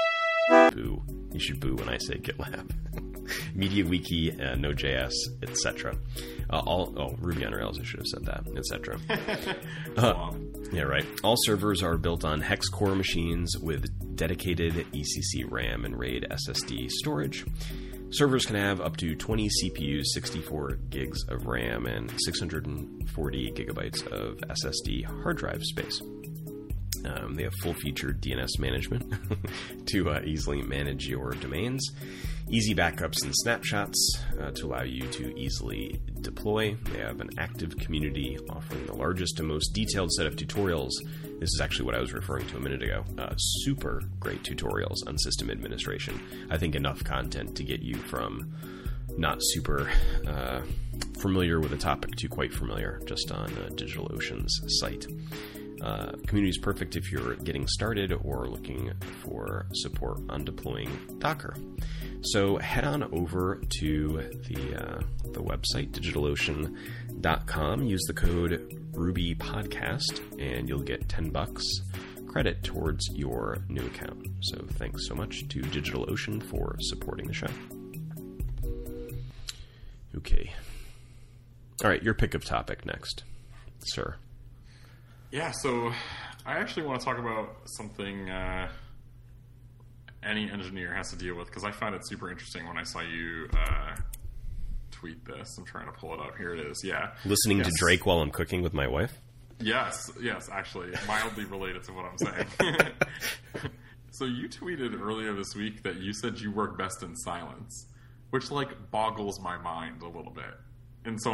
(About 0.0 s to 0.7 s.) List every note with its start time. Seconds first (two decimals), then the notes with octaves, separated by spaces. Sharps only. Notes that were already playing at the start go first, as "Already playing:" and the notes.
Already playing: E5
0.50 B3 E4 G4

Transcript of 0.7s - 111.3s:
boo. You should boo when I say GitLab. MediaWiki, uh, Node.js, etc. Uh, all oh Ruby on Rails, I should have said that, etc. uh, yeah, right. All servers are built on hex core machines with dedicated ECC RAM and RAID SSD storage. Servers can have up to 20 CPUs, 64 gigs of RAM, and 640 gigabytes of SSD hard drive space. Um, they have full featured DNS management to uh, easily manage your domains, easy backups and snapshots uh, to allow you to easily deploy. They have an active community offering the largest and most detailed set of tutorials. This is actually what I was referring to a minute ago. Uh, super great tutorials on system administration. I think enough content to get you from not super uh, familiar with a topic to quite familiar just on uh, DigitalOcean's site. Uh, community is perfect if you're getting started or looking for support on deploying Docker. So head on over to the uh, the website digitalocean.com. Use the code Ruby Podcast, and you'll get ten bucks credit towards your new account. So thanks so much to DigitalOcean for supporting the show. Okay. All right, your pick of topic next, sir. Yeah, so I actually want to talk about something uh, any engineer has to deal with because I found it super interesting when I saw you uh, tweet this. I'm trying to pull it up. Here it is. Yeah. Listening yes. to Drake while I'm cooking with my wife? Yes, yes, actually, mildly related to what I'm saying. so you tweeted earlier this week that you said you work best in silence, which like boggles my mind a little bit. And so